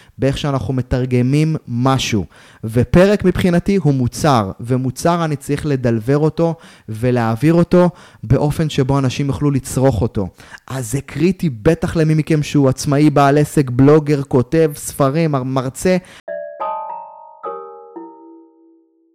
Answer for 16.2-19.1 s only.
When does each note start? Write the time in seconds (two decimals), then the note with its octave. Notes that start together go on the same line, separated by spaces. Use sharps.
16.28 D5 E5
16.60 C#5 D#5 G#5 A5 C6 D#6
16.89 A#5
17.43 G4 A#4 C#5 G#5 D#6 E6
17.96 E4